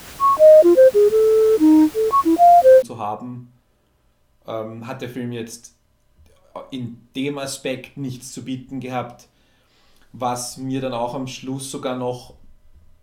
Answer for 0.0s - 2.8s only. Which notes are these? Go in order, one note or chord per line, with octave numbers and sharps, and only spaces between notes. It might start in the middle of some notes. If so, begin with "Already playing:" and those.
C#6
D#5
F4
C5
G#4
A4
D#4
A4
C#6
E4
F5
C5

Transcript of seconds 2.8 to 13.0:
zu haben, ähm, hat der Film jetzt in dem Aspekt nichts zu bieten gehabt, was mir dann auch am Schluss sogar noch